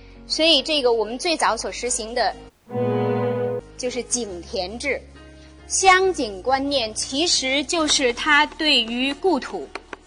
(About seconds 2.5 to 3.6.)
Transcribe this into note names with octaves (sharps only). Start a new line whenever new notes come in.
A#2 G#3 B3